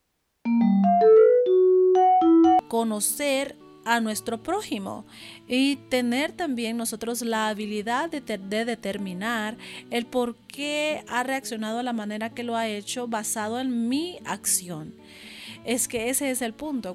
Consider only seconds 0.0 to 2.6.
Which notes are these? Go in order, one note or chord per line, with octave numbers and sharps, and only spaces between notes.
A#3
G3
F5
A4
B4
F#4
F#5
E4
F#5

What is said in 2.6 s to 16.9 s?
conocer a nuestro prójimo y tener también nosotros la habilidad de, de, determinar el por qué ha reaccionado a la manera que lo ha hecho basado en mi acción. Es que ese es el punto,